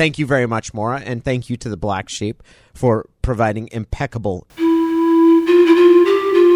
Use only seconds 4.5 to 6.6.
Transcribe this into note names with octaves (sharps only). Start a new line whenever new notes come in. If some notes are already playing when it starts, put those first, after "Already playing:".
E4
F4
E4
F4
G4
F4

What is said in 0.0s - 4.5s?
Thank you very much, Mora, and thank you to the Black Sheep for providing impeccable